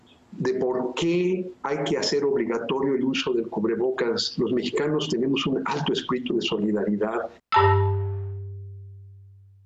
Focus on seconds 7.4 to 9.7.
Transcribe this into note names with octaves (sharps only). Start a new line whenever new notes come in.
G2 A5 E6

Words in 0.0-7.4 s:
de por qué hay que hacer obligatorio el uso del cubrebocas. Los mexicanos tenemos un alto espíritu de solidaridad.